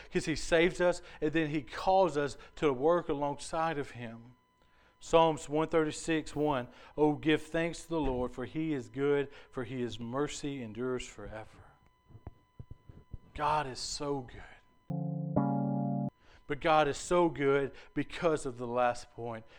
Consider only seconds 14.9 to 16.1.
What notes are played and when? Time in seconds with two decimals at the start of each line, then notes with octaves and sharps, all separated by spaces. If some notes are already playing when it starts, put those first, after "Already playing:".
Already playing: D3 F3 C#4
15.36 C#3 G3 A#3 C#4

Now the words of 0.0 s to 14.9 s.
because He saves us and then He calls us to work alongside of Him. Psalms 136 1 Oh, give thanks to the Lord, for He is good, for His mercy endures forever. God is so good.